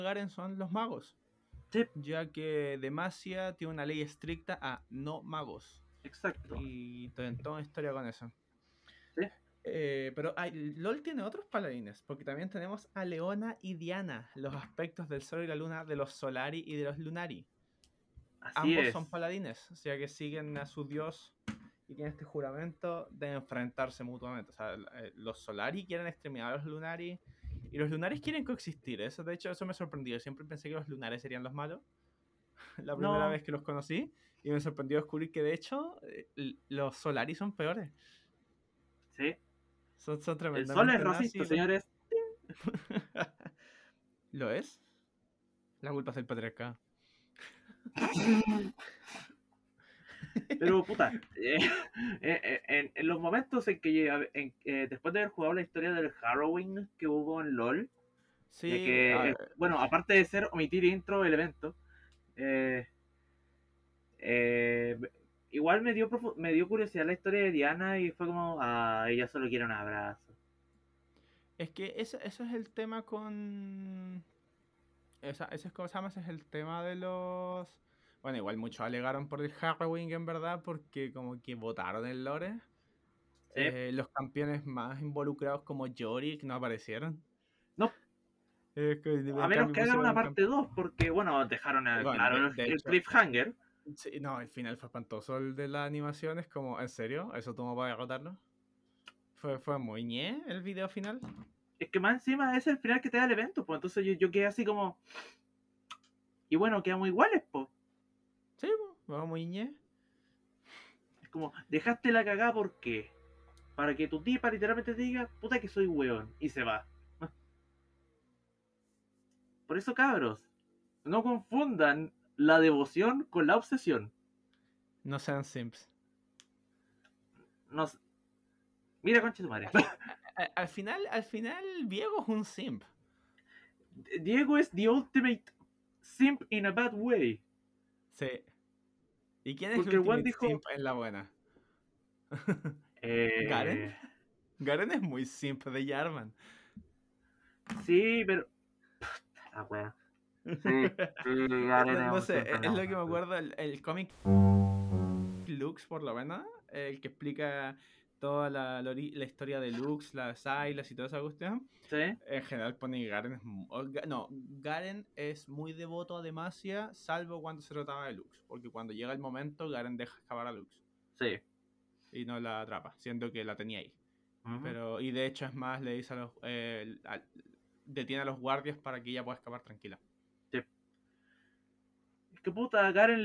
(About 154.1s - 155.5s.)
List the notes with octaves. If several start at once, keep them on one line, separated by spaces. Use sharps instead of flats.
G2
F#2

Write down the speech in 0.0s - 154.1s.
de Garen son los magos. Sí. Ya que Demacia tiene una ley estricta a no magos. Exacto. Y toda historia con eso. Sí. Eh, pero hay, LOL tiene otros paladines, porque también tenemos a Leona y Diana, los aspectos del Sol y la Luna de los Solari y de los Lunari. Ambos son paladines, o sea que siguen a su dios y tienen este juramento de enfrentarse mutuamente. O sea, los Solari quieren exterminar a los Lunari y los Lunares quieren coexistir. Eso, de hecho, eso me sorprendió. Siempre pensé que los Lunares serían los malos. la primera vez que los conocí y me sorprendió descubrir que, de hecho, eh, los Solari son peores. Sí. Son, son El sol es racista, señores. ¿Lo es? La culpa es del patriarcado. Pero puta, eh, eh, eh, en, los momentos en que después de haber jugado la historia del Harrowing que hubo en LOL, sí, que, bueno, aparte de ser omitir intro el evento, igual me dio, me dio curiosidad la historia de Diana y fue como, ah, ella solo quiere un abrazo. Es que eso, eso es el tema con... Esa, ese es, Ese es el tema de los... Bueno, igual muchos alegaron por el Harrowing en verdad porque como que votaron el lore. Eh, los campeones más involucrados como Yorick no aparecieron. No. a menos que hagan una parte 2 porque, bueno, dejaron claro el cliffhanger. Sí, no, el final fue espantoso. El de la animación es como, ¿en serio? ¿Eso tomó para derrotarlo? Fue, fue muy ñe el video final. Es que más encima es el final que te da el evento, pues entonces yo, yo quedé así como. Y bueno, quedamos iguales, pues. Sí, vamos ñe. Es como, dejaste la cagada porque. Para que tu tipa literalmente te diga, puta que soy weón. Y se va. Por eso, cabros, no confundan la devoción con la obsesión. No sean simps. Mira, concha tu madre. Al, final, al final, Diego es un simp. Diego es the ultimate simp in a bad way. Sí. ¿Y quién es el ultimate simp en la buena? Eh... ¿Garen? Garen es muy simp de Jarman. Sí, pero. La wea. Sí, no, sé, es, lo que me acuerdo, el, el cómic